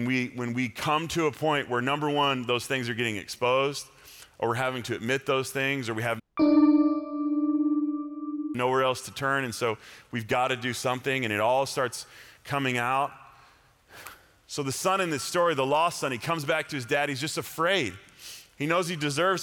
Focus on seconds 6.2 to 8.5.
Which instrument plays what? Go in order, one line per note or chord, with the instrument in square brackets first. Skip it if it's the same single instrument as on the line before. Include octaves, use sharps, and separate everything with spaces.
[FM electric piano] D4 D#4 D6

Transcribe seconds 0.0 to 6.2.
we, when we come to a point where, number one, those things are getting exposed, or we're having to admit those things, or we have